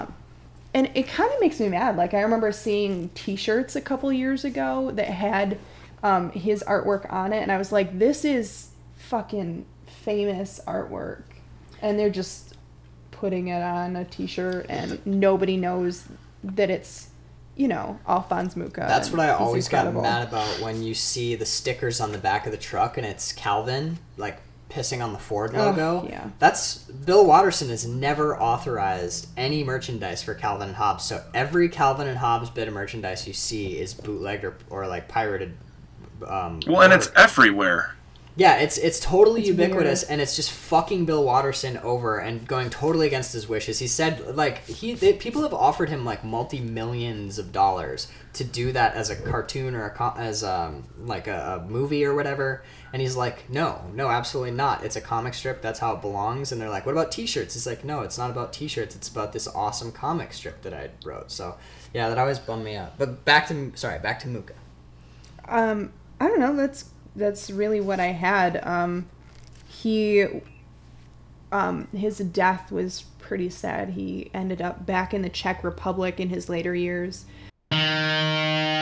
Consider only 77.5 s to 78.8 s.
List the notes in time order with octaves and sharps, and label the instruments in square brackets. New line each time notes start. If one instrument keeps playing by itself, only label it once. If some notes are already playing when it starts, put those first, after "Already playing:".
[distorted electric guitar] D#3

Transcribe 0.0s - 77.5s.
Um, and it kind of makes me mad. Like I remember seeing T-shirts a couple years ago that had um, his artwork on it, and I was like, "This is fucking famous artwork," and they're just putting it on a T-shirt, and nobody knows that it's, you know, Alphonse Mucha. That's what I always got mad about when you see the stickers on the back of the truck and it's Calvin like pissing on the Ford Oh, logo. yeah. That's Bill Watterson has never authorized any merchandise for Calvin and Hobbes. So every Calvin and Hobbes bit of merchandise you see is bootlegged or, or like pirated. Um, Well, and it's everywhere. Yeah, it's it's totally It's ubiquitous, weird. and it's just fucking Bill Watterson over and going totally against his wishes. He said like he they, people have offered him like multi millions of dollars to do that as a cartoon or a co- as um like a, a movie or whatever, and he's like, no, no, absolutely not. It's a comic strip. That's how it belongs. And they're like, what about T-shirts? He's like, no, it's not about T-shirts. It's about this awesome comic strip that I wrote. So yeah, that always bummed me out. But back to sorry, back to Mucha. Um, I don't know. That's that's really what I had. Um, he, um, his death was pretty sad. He ended up back in the Czech Republic in his later years,